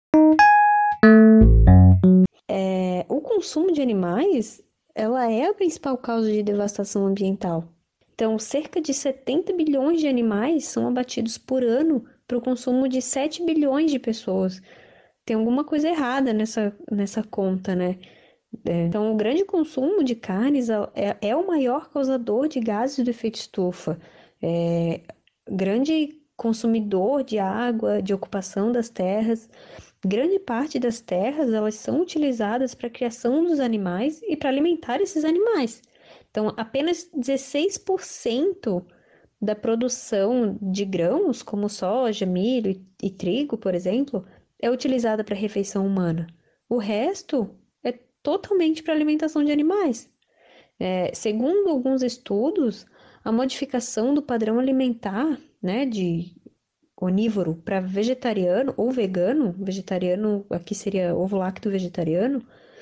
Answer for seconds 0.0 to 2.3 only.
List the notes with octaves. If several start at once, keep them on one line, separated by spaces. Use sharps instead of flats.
D#4
G#5
A3
A1
F#2
F#3